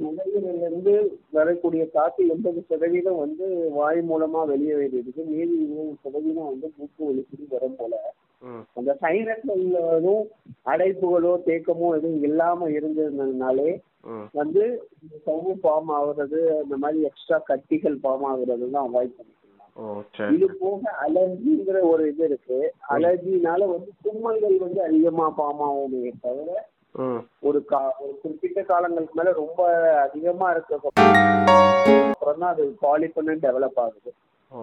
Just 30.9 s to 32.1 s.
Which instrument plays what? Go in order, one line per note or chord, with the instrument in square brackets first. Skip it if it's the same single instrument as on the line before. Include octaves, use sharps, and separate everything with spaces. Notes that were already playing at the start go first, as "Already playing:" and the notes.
[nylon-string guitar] G2 D#4 G#4 [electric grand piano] A3 G4 [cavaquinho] F5 F#5
[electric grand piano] A#6
C#5 A#5 C#6
[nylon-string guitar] A3 C#4 G#4